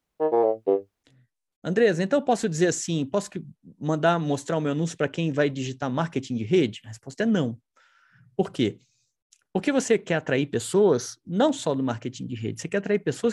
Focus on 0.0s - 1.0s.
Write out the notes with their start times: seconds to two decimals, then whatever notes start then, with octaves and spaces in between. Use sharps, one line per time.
0.20 D#3
0.32 A#2
0.44 A2
0.67 G2